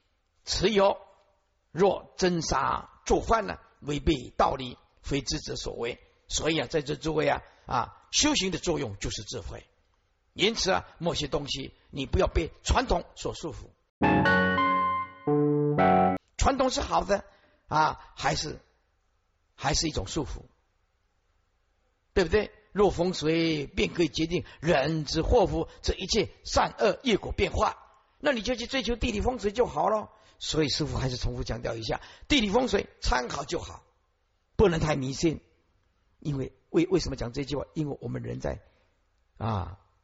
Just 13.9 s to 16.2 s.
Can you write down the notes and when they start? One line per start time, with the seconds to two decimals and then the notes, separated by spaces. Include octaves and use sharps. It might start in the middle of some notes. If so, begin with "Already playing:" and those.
14.01 E2 G#2 C#3 F#3 G#5 A5
14.25 F#2 C#5 F#6 A#6
14.58 C6
15.27 D3
15.77 F#2 F#3 E5 F#5 G5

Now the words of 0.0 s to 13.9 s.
持有若真杀做饭呢，违背道理，非智者所为。所以啊，在这诸位啊啊，修行的作用就是智慧。因此啊，某些东西你不要被传统所束缚。